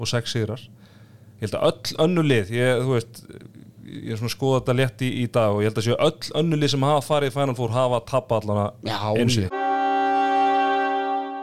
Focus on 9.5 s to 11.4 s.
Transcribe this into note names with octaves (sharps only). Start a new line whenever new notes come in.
C#4 D#4 G4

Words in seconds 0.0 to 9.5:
og sex sigrar ég held að öll önnu lið ég, veist, ég er svona að skoða þetta létt í, í dag og ég held að séu öll önnu lið sem hafa farið í Final Four hafa tapað allana Já, einu sinni.